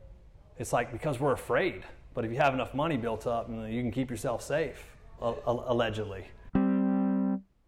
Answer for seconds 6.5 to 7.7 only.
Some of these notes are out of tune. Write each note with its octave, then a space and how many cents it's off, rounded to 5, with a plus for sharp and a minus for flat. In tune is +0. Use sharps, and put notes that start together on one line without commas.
G3 -5 C4 +0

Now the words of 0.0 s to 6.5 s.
It's like because we're afraid. But if you have enough money built up, you can keep yourself safe, allegedly.